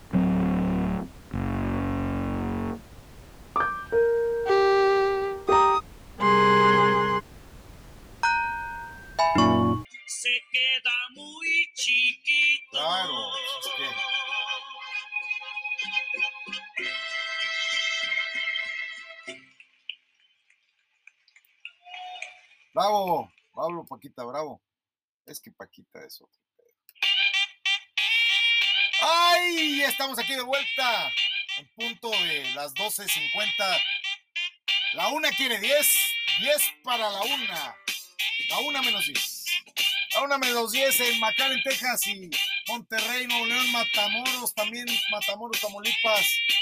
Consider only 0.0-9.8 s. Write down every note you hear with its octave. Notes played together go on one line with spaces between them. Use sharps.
D1 F#3 C4
F#1
D6 G6
A#4
G4
G4 A#5 D#6
C3 G3 G#4 A#4 C6 F#6
A#5 F#6 G6
E5 G#5 B5
F#2 A#2 D#4 C#6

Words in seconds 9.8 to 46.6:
se queda muy chiquito. Claro, Bravo, Pablo Paquita, bravo. Es que Paquita es otro. ¡Ay! Estamos aquí de vuelta. En punto de las 12.50. La una quiere 10. 10 para la una. La una menos 10. La una menos 10 en McAllen, Texas y Monterrey, Nuevo León, Matamoros, también Matamoros, Tamaulipas.